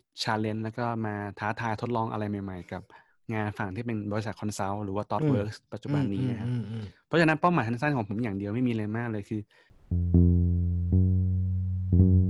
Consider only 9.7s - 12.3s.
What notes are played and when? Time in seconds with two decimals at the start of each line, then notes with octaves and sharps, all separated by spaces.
9.91 F2
10.14 F2
10.92 F#2
11.92 F2
12.00 F#2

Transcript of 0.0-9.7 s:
challenge แล้วก็มาท้าทายทดลองอะไรใหม่ ๆ กับ งานฝั่งที่เป็นบริษัท consult หรือว่า ThoughtWorks ปัจจุบันนี้นะครับอืมอืมเพราะฉะนั้นเป้าหมายสั้นๆของผมอย่างเดียวไม่มีเลยมากเลยคือ